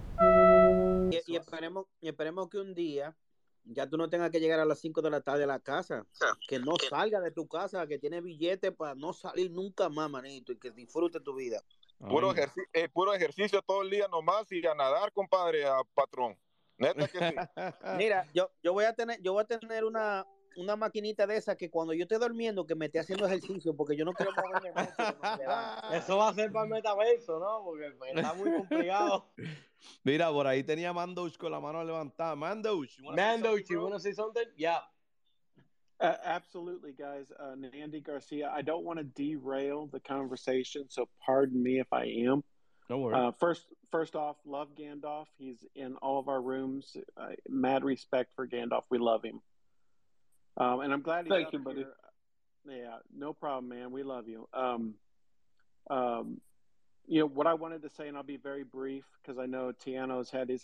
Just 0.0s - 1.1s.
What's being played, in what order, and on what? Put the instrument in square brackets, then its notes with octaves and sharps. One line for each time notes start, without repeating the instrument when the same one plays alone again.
[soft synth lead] F#3 [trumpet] E5
[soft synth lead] F#3
F#3
F#3
F#3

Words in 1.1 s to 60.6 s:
dale y, esperemos, y esperemos que un día ya tú no tengas que llegar a las 5 de la tarde a la casa. Que no salga de tu casa, que tiene billete para no salir nunca más, manito, y que disfrute tu vida. Puro, ejerci- eh, puro ejercicio todo el día nomás y a nadar, compadre, a patrón. Neta que sí. Mira, yo, yo voy a tener, yo voy a tener una, una maquinita de esa que cuando yo esté durmiendo que me esté haciendo ejercicio, porque yo no quiero moverme mucho. Eso va a ser para el metaverso, ¿no? Porque está muy complicado. Mira, por ahí tenía Mandouch con la mano levantada. Mandouch, you wanna say Mando, something, you want to say something? Yeah. Uh, absolutely, guys. Uh, Nandy Garcia, I don't want to derail the conversation, so pardon me if I am. No worry. Uh, first, first off, love Gandalf. He's in all of our rooms. Uh, mad respect for Gandalf. We love him, um, and I'm glad he's Thank you, buddy. here. Yeah, no problem, man. We love you. Um, um, you know what I wanted to say, and I'll be very brief because I know Tiano's had his